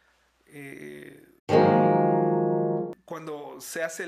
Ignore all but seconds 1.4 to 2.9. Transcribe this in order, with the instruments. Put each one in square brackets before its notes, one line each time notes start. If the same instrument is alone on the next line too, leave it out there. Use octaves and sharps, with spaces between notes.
[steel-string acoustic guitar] D#3 F3 F#3 G#3 A#3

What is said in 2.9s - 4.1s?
cuando se hace